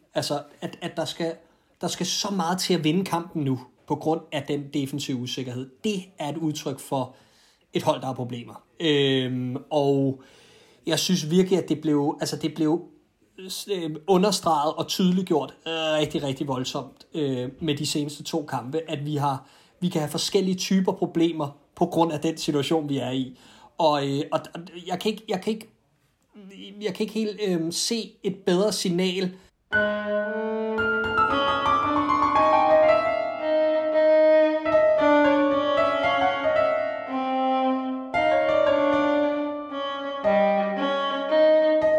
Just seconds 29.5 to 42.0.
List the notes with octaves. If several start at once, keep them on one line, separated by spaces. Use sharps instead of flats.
G#3 F#6
A3
F6
F6
E6
C#4 D#6
D#6
D6
D4 D6
C#6
C6
C#6
D#4 G#5
G5
D#5
F5
E5
F5
D#4
D#4
E5
D#5
D4 D5
C#5
C#4 D5
E5
F5
F#5
D#5
E5
C4
D#4 F5
C#5
D5
D4 C#5
D5
C#4
G3 D#5
C#4
D#4
D#5